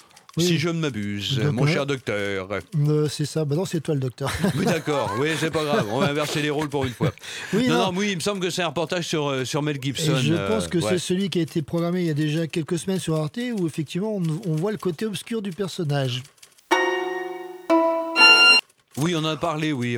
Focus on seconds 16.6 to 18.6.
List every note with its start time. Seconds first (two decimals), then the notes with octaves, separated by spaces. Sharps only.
16.71 F3 F#4 A#5
17.70 E4
18.18 B3 A4 F6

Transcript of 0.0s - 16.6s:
Oui, si je ne m'abuse, mon cher docteur. Euh, c'est ça. Bah non, c'est toi le docteur. Oui, d'accord, oui, c'est pas grave, on va inverser les rôles pour une fois. Oui, non, non. non, oui, il me semble que c'est un reportage sur, euh, sur Mel Et Gibson. je euh, pense que ouais. c'est celui qui a été programmé il y a déjà quelques semaines sur Arte où effectivement on, on voit le côté obscur du personnage.